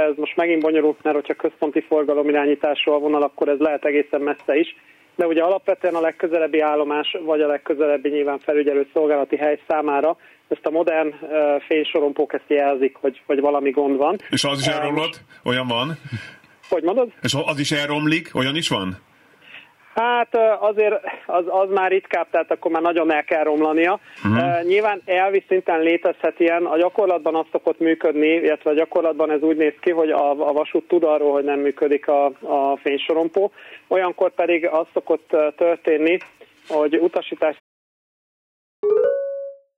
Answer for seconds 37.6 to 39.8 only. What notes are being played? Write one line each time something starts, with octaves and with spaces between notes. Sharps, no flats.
G#4
A4
B4
C#5